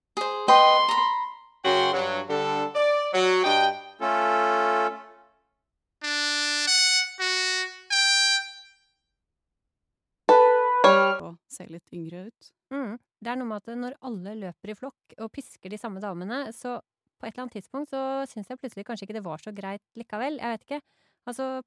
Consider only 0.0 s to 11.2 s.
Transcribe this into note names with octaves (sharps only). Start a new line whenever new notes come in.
G#4 C5
B4 D#5 G5 C6
A#5 B5
F#2 C#3 F#3 F#4 G5 C6
G2 F#3
D3 G3 A4
D5
F#3
G2 D4 D#5 G5
A3 C#4 F4 A4
D4
F#5
F#4
G5
A4 B4
G3 C#5 F6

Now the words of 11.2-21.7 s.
å se litt yngre ut. Mm. Det er noe med at når alle løper i flokk og pisker de samme damene, så på et eller annet tidspunkt så syns jeg plutselig kanskje ikke det var så greit likevel. Jeg vet ikke. Altså,